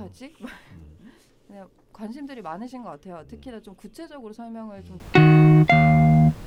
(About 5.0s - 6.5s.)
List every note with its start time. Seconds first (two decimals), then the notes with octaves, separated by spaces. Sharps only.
5.15 D#3 F#4
5.70 D#2 F5